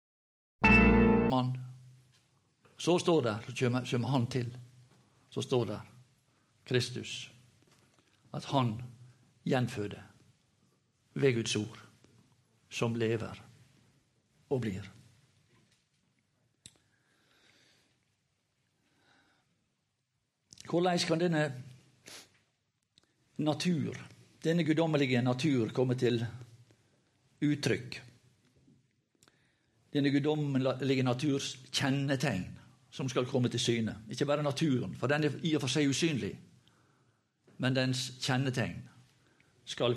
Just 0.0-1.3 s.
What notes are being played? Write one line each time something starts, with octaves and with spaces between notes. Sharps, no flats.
A#1 G2 F#3 G#3 A3 A4 A5